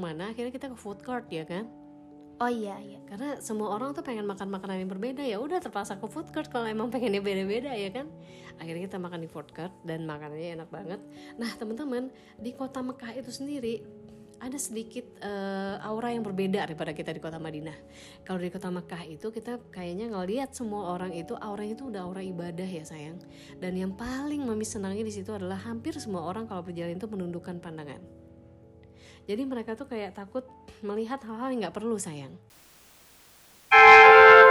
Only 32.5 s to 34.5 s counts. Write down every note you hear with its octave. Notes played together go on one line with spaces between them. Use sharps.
A4 G5 G#5 C6
A4 C5 F5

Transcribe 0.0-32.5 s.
mana akhirnya kita ke food court ya kan Oh iya iya. karena semua orang tuh pengen makan makanan yang berbeda ya udah terpaksa ke food court kalau emang pengennya beda-beda ya kan akhirnya kita makan di food court dan makanannya enak banget nah teman-teman di kota Mekah itu sendiri ada sedikit eh, aura yang berbeda daripada kita di kota Madinah. Kalau di kota Mekah itu kita kayaknya ngelihat semua orang itu auranya itu udah aura ibadah ya sayang. Dan yang paling mami senangi di situ adalah hampir semua orang kalau berjalan itu menundukkan pandangan. Jadi mereka tuh kayak takut melihat hal-hal yang nggak perlu sayang.